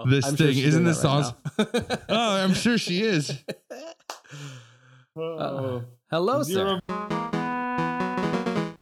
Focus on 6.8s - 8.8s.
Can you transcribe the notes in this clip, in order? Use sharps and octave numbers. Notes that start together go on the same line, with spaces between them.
F#3 G#3
E3 G#3 A#3
E3 G#3 B3
E3
F#3
F#3
E3 G#3
F#3 A#3
F#3 A#3
E3 G#3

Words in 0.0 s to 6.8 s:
This I'm thing- she's isn't this right now. Oh, I'm sure she is. Uh, hello, Zero sir.